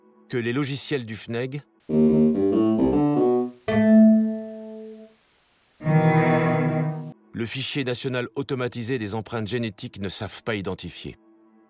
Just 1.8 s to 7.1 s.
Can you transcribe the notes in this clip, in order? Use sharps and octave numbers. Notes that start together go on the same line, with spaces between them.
D#2
D#2
G2
A2
C2
D3
B2
A3
B2 D#3 E3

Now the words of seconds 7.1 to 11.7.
le fichier national automatisé des empreintes génétiques, ne savent pas identifier.